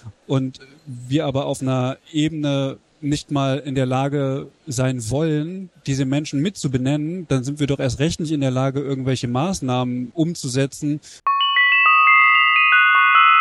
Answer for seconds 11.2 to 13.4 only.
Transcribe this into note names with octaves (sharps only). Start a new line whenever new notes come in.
C#6
F#7
B6
E7
D#6
C7
F7
D#7
F#6
C#6
E6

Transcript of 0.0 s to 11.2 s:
und wir aber auf einer Ebene nicht mal in der Lage sein wollen, diese Menschen mitzubenennen, dann sind wir doch erst recht nicht in der Lage, irgendwelche Maßnahmen umzusetzen,